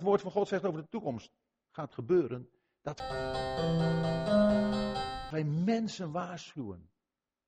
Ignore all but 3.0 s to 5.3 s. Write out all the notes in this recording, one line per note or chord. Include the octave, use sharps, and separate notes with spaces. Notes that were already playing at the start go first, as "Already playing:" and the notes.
Already playing: C4
C3
C4
E3
C3
C3
G#3
C3
C4
C4